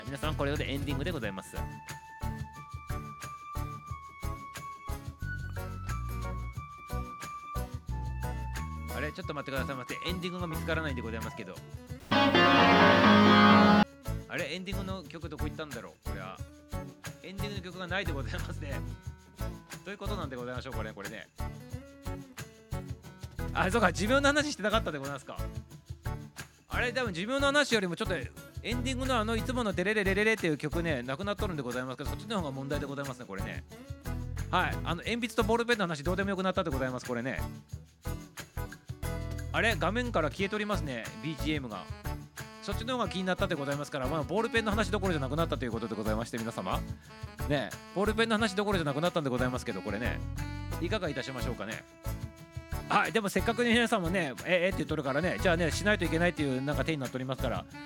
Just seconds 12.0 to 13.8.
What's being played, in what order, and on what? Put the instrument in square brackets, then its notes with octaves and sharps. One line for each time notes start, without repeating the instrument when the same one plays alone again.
[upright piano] G#1 [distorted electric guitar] C#4
[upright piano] F3 [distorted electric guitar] F4
[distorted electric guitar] C#4
[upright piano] F#2 [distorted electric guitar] A#3
[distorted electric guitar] G#3
[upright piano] G#1
[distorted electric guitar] F3
[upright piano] G#1 [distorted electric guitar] G#3
[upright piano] F3
F#2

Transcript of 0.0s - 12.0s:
皆さん、これでエンディングでございます。あれちょっと待ってくださいませ。エンディングが見つからないんでございますけど。